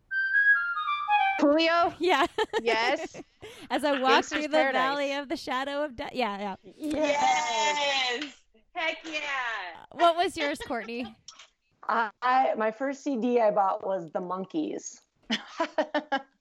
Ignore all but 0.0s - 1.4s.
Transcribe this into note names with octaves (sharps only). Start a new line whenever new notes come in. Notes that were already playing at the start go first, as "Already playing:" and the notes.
G6
G#6
F6
D#6
D6
G#5
G5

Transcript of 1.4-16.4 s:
Coolio? Yeah. Yes. As I walk Gangsta's through the Paradise. valley of the shadow of death. Yeah, yeah. Yes. Heck yeah. What was yours, Courtney? I, I my first CD I bought was the Monkees.